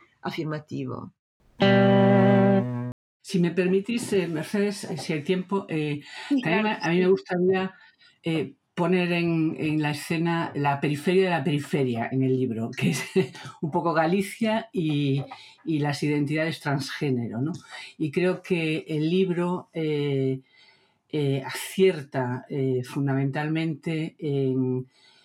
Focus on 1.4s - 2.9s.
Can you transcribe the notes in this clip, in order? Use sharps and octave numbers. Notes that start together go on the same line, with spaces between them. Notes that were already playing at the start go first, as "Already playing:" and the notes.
B2 G3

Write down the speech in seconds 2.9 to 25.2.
Si me permitís, Mercedes, si hay tiempo, a mí me gustaría poner en, la escena la periferia de la periferia en el libro, que es un poco Galicia y, las identidades transgénero. ¿no? Y creo que el libro acierta fundamentalmente en,